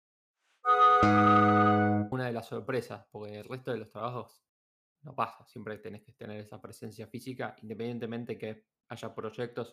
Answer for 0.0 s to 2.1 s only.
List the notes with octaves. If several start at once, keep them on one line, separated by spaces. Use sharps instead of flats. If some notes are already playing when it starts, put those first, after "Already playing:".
G#4 B4 F#5 D#6
G#2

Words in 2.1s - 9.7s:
una de las sorpresas, porque el resto de los trabajos no pasa. Siempre tenés que tener esa presencia física, independientemente que haya proyectos